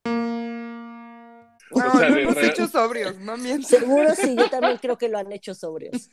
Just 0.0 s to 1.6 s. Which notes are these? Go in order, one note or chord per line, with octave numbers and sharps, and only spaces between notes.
A#3